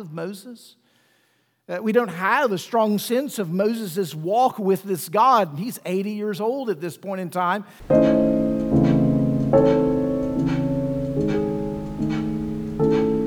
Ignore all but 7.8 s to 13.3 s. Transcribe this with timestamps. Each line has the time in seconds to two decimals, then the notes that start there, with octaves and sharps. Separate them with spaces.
7.90 D#3 A3 C#4 E4 C5 D#5
8.71 C#3 E3 A3 C4 E4
9.53 E3 C4 D#4 A4 C#5
10.35 C#3 E3 C4 E4
11.17 D#3 G#3 D#4 G#4
11.34 G#4
11.98 D#3 A3 D#4
12.79 D#3 A3 C#4 E4 A4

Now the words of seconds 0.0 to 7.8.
of Moses? Uh, we don't have a strong sense of Moses' walk with this God. He's 80 years old at this point in time.